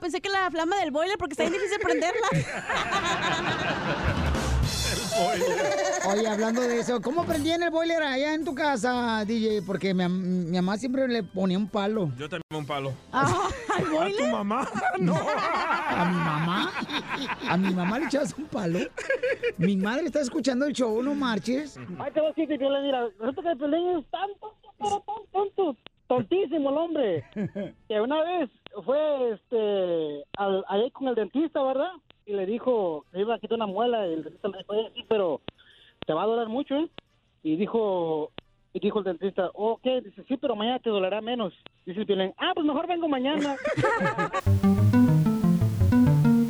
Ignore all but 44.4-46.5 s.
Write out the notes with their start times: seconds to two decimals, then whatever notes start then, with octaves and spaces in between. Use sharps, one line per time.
44.47 G2
44.63 G3
44.78 G#2
44.93 B3
45.08 D#3
45.26 A3
45.44 F3
45.61 A2
45.81 F#2
45.92 B3
46.07 D3
46.25 A#3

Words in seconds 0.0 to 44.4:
Pensé que la flama del boiler porque está bien difícil prenderla. Oye, hablando de eso, ¿cómo prendían el boiler allá en tu casa, DJ? Porque mi, am- mi mamá siempre le ponía un palo. Yo también un palo. ¿Al ¿A tu mamá? No. ¿A mi mamá? ¿A mi mamá le echabas un palo? Mi madre está escuchando el show, no marches. Ahí te voy a decir, Piolín, mira, resulta que el Piolín es tan tonto, pero tan tonto, tontísimo el hombre, que una vez fue, este, al, ahí con el dentista, ¿verdad? Y le dijo, le iba a quitar una muela, y el dentista le dijo, "Oye, sí, pero te va a doler mucho, ¿eh? Y dijo, y dijo el dentista, ok, dice, sí, pero mañana te dolerá menos. Dice el Piolín, ah, pues mejor vengo mañana.